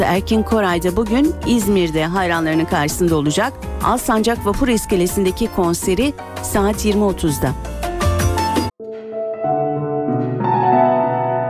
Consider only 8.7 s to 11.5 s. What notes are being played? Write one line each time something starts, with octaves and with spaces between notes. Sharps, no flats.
A3
A3 E5
E5
D3 F#5
D3
B2
F#3 A5
G#5
F#5
B3 E5
B2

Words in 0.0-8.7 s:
Erkin Koray da bugün İzmir'de hayranlarının karşısında olacak. Alsancak Vapur İskelesi'ndeki konseri saat 20.30'da.